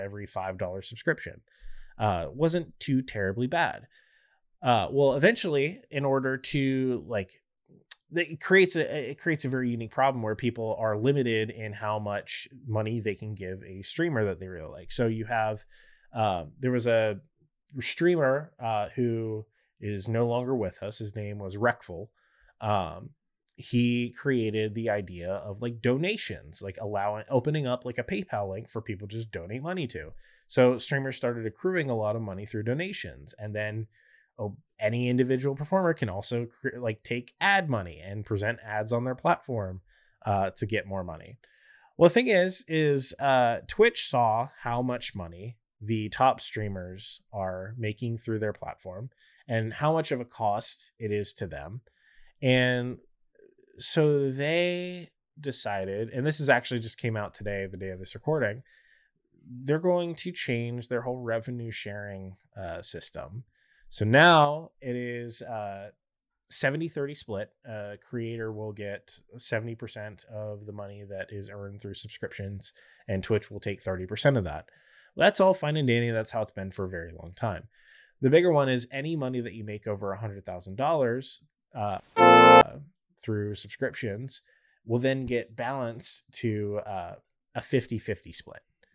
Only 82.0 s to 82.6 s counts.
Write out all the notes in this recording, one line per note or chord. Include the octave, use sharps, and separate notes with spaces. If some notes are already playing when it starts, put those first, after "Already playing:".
A#2 F3 C4 F4 A4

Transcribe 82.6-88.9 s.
through subscriptions will then get balanced to uh, a 50-50 split.